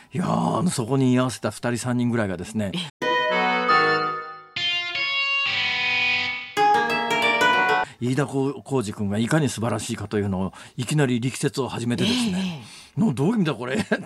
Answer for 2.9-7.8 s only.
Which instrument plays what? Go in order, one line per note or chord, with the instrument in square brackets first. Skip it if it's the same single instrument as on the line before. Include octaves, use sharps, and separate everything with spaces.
[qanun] B4 [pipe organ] D#5
[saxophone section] F#3 B3 [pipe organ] A4
[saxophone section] G#2 D#3 F#4 [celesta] D#6 [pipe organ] F6 A6
[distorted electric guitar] F4
C#5
B3 G4
[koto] G#4
A#3
E5
A#4
D5
B4
F#3
A3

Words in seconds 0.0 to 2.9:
いやそこに居合わせた2人3人ぐらいがですね、